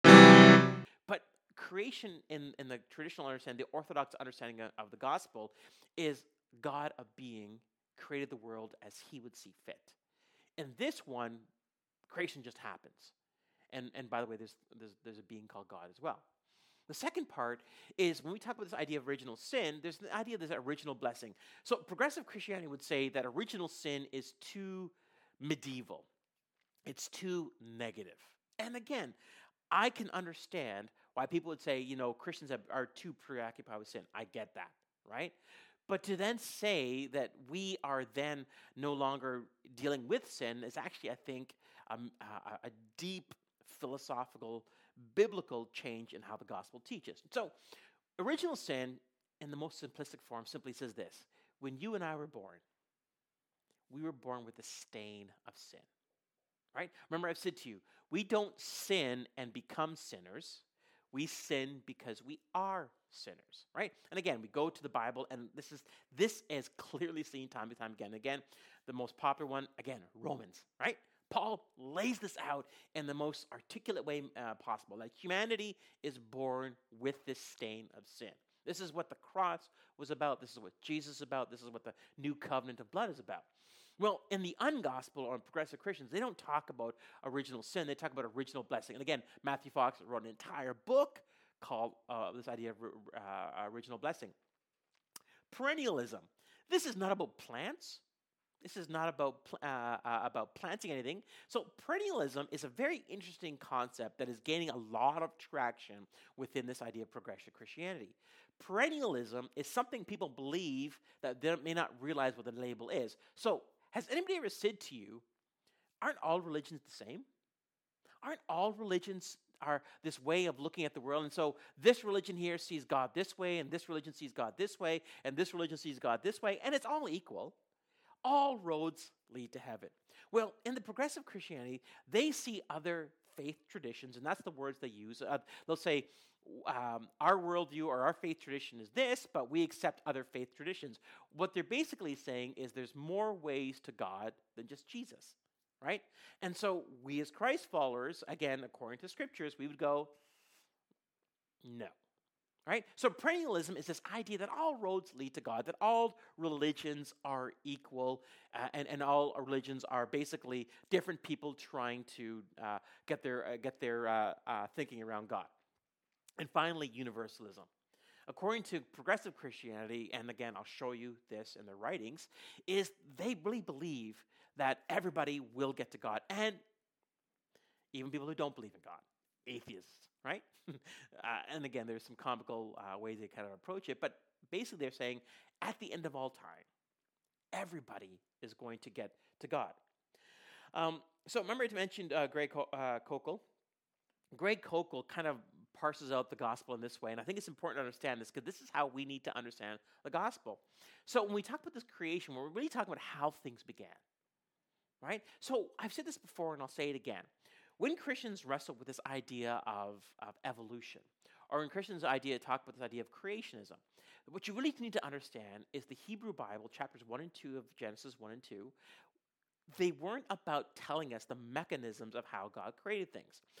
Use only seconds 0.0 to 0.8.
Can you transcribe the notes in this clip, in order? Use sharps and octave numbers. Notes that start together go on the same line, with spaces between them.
C3 E3 F#3 G3